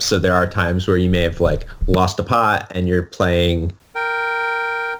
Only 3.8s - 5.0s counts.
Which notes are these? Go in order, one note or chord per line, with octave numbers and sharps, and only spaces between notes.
A#4 G5